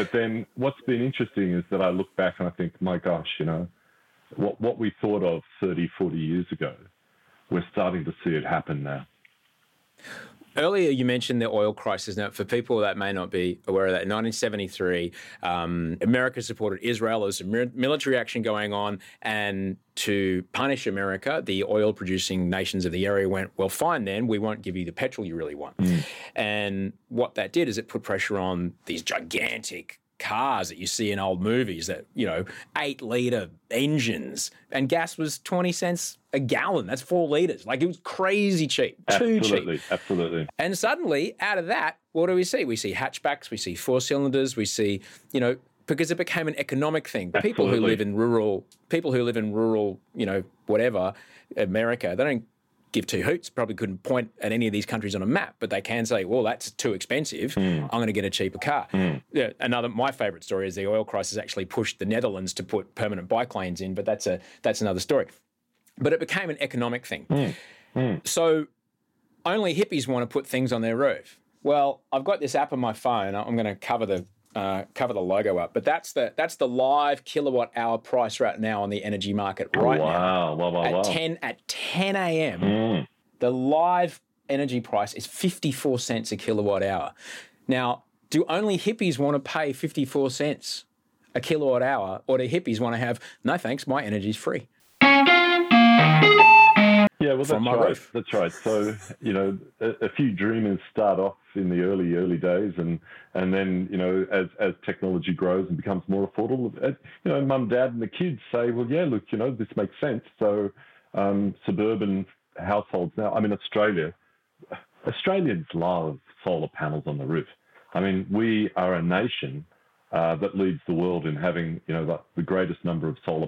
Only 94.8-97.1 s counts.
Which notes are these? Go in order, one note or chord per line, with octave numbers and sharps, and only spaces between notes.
C#4
F4
A#3
D#3
G#4
A5
G#3